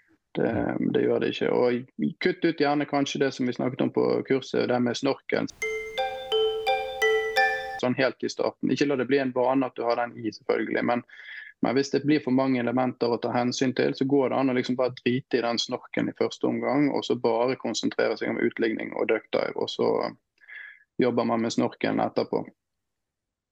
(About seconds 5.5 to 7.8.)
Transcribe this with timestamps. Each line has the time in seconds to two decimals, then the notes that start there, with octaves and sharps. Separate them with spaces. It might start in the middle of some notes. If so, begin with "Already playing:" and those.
5.62 A4 C7
5.98 C5 G5
6.32 A4
6.67 C5 G5
7.02 A4 B6
7.36 C5 G5 A6